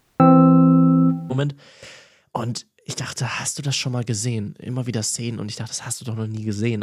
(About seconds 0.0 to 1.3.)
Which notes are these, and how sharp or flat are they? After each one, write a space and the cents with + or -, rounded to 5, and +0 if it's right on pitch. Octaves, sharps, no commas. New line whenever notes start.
E3 +10 C4 +0 E6 +0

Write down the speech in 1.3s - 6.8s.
Moment. Und ich dachte, hast du das schon mal gesehen? Immer wieder Szenen und ich dachte, das hast du doch noch nie gesehen.